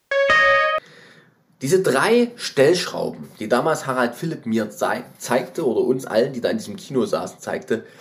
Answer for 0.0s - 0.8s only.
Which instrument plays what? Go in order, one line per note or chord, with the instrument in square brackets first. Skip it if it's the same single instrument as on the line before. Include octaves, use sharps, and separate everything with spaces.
[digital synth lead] C#5
[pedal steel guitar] D#5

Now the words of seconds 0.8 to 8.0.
Diese drei Stellschrauben, die damals Harald Philipp mir zeigte oder uns allen, die da in diesem Kino saßen, zeigte,